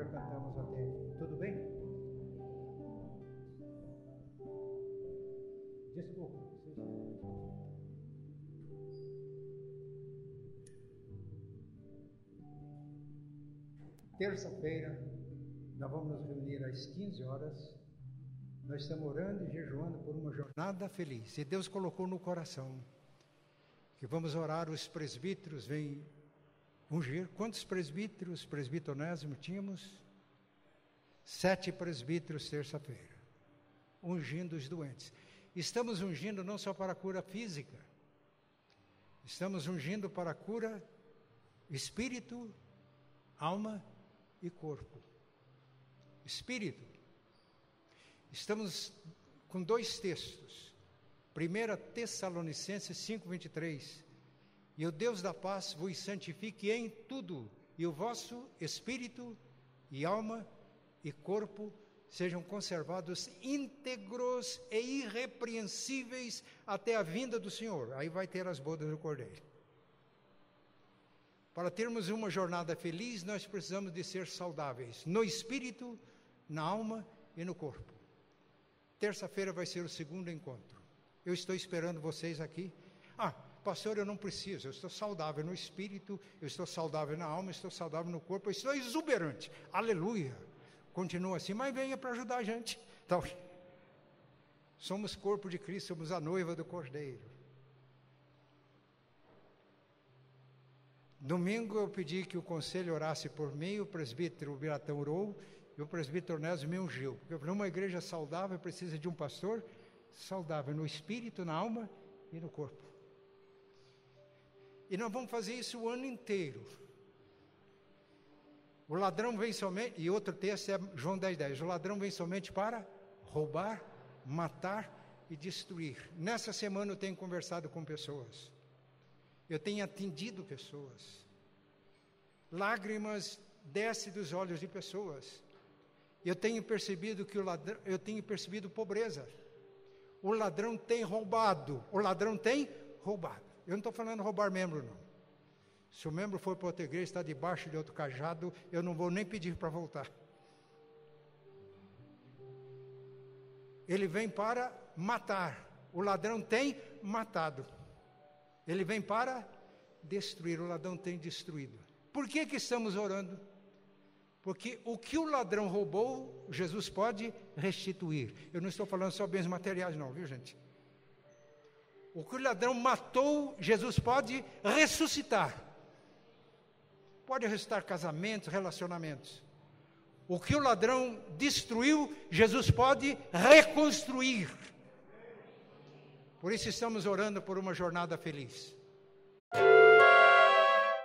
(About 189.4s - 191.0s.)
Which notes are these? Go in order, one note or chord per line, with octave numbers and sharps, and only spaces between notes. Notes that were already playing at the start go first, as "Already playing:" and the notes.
D3 F#4 G4 A4 B4 C#5 F5
G4 C5 C#5 E5 G5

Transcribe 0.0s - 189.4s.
cantamos até aqui. Tudo bem? Desculpa, Terça-feira, nós vamos nos reunir às 15 horas. Nós estamos orando e jejuando por uma jornada feliz. E Deus colocou no coração que vamos orar. Os presbíteros vêm ungir. Quantos presbíteros, presbitonésimo tínhamos? Sete presbíteros terça-feira, ungindo os doentes. Estamos ungindo não só para a cura física, estamos ungindo para a cura espírito, alma e corpo. Espírito. Estamos com dois textos. 1 Tessalonicenses 5:23. E o Deus da paz vos santifique em tudo, e o vosso espírito e alma e corpo sejam conservados íntegros e irrepreensíveis até a vinda do Senhor. Aí vai ter as bodas do Cordeiro. Para termos uma jornada feliz, nós precisamos de ser saudáveis no espírito, na alma e no corpo. Terça-feira vai ser o segundo encontro. Eu estou esperando vocês aqui. Ah, pastor, eu não preciso, eu estou saudável no espírito, eu estou saudável na alma, eu estou saudável no corpo, eu estou exuberante. Aleluia! continua assim, mas venha para ajudar a gente. Então, somos corpo de Cristo, somos a noiva do Cordeiro. Domingo eu pedi que o conselho orasse por mim, o presbítero Biratão orou e o presbítero Nésio me ungiu. Porque uma igreja saudável precisa de um pastor saudável no espírito, na alma e no corpo. E nós vamos fazer isso o ano inteiro. O ladrão vem somente, e outro texto é João 10, 10. O ladrão vem somente para roubar, matar e destruir. Nessa semana eu tenho conversado com pessoas. Eu tenho atendido pessoas. Lágrimas descem dos olhos de pessoas. Eu tenho percebido que o ladrão, eu tenho percebido pobreza. O ladrão tem roubado. O ladrão tem roubado. Eu não estou falando roubar membro, não. Se o membro for para outra igreja, está debaixo de outro cajado, eu não vou nem pedir para voltar. Ele vem para matar. O ladrão tem matado. Ele vem para destruir. O ladrão tem destruído. Por que, que estamos orando? Porque o que o ladrão roubou, Jesus pode restituir. Eu não estou falando só bens materiais, não, viu gente? O que o ladrão matou, Jesus pode ressuscitar. Pode ressuscitar casamentos, relacionamentos. O que o ladrão destruiu, Jesus pode reconstruir. Por isso estamos orando por uma jornada feliz.